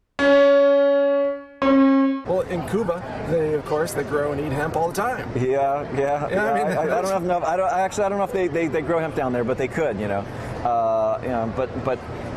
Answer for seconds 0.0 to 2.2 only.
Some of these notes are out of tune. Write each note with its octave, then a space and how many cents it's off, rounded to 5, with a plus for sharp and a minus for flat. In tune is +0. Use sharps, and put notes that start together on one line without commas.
C#4 +20
C#4 -40